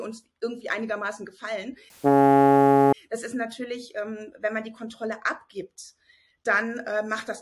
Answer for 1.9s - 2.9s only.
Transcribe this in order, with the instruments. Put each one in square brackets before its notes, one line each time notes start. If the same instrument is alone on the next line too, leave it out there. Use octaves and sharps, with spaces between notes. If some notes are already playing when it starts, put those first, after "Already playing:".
[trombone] C#3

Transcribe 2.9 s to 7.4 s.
Das ist natürlich, ähm, wenn man die Kontrolle abgibt, dann äh, macht das